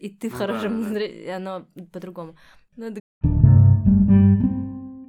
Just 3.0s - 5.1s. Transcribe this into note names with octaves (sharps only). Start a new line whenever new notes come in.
D1 D#3 D4
G2 C3 A3
F#1 G3 A3
G2 G3
A3 C4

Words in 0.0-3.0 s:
и ты в ну, хорошем да, настроении, оно по-другому. Ну, это,